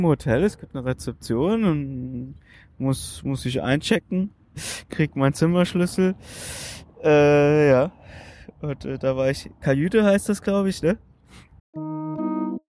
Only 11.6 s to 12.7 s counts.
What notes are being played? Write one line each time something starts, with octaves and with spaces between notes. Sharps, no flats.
D#3 D#4
G3 B3 D#4 E4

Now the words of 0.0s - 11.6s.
Hotel, es gibt eine Rezeption und muss muss ich einchecken, krieg meinen Zimmerschlüssel, äh, ja und äh, da war ich Kajüte heißt das glaube ich, ne?